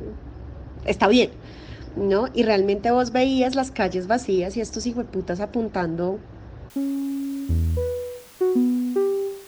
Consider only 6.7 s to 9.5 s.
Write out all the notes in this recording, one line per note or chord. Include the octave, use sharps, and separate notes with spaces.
C#4
E2
B4
F#4
B3
G4